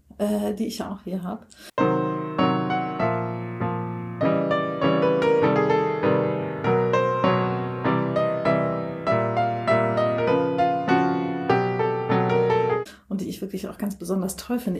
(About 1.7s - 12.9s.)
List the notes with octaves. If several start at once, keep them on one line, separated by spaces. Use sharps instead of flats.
C3 D#3 F#3 C5
C3 D#3 F#3 C#5
F#5
A#2 F3 E5
A#2 F3
C#3 E3 G3 D#5
D5
C#3 E3 G3 C#5
B4
A#4
C3 D#3 G3 A4
G#4
A4
C3 D#3 G3 B4
B2 F#3 A#4
C5
B2 F#3 C#5
C3 E3 G3 D5
D#5
C3 E3 G3 E5
A#2 G3 E5
F5
A#2 G3 E5
D#5
A#4
C#3 F3 B4
F4
C#3 F3 F#4
B2 F#3 G4
A4
B2 F#3 A4
A#4
A4
G#4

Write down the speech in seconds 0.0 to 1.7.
äh, die ich ja auch hier habe